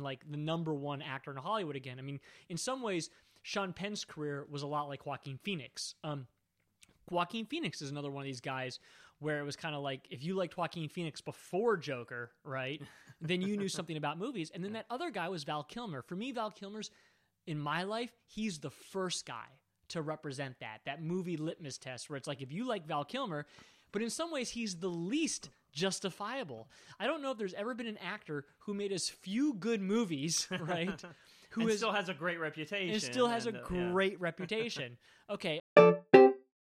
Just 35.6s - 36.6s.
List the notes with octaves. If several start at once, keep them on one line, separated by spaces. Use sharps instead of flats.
F3 A4 D5
C4 G4 C5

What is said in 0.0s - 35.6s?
like the number one actor in Hollywood again. I mean, in some ways, Sean Penn's career was a lot like Joaquin Phoenix. Um, Joaquin Phoenix is another one of these guys where it was kind of like if you liked Joaquin Phoenix before Joker, right? then you knew something about movies. And then that other guy was Val Kilmer. For me, Val Kilmer's in my life, he's the first guy to represent that that movie litmus test where it's like if you like Val Kilmer, but in some ways he's the least justifiable. I don't know if there's ever been an actor who made as few good movies, right? Who and has still has a great reputation. and still has a and, uh, yeah. great reputation. Okay,